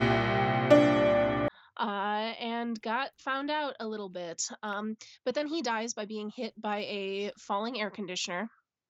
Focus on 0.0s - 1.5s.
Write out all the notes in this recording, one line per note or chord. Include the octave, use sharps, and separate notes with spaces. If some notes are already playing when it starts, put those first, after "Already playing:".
Already playing: C2 A#2 C4
D4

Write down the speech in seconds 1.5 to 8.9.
Uh, and got found out a little bit. Um, but then he dies by being hit by a falling air conditioner,